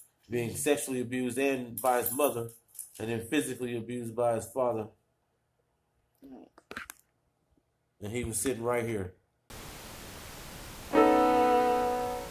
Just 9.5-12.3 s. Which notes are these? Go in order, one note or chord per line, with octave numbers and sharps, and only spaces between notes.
B3 C#4 D#4 A4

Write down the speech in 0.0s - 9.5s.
being sexually abused and by his mother and then physically abused by his father. And he was sitting right here.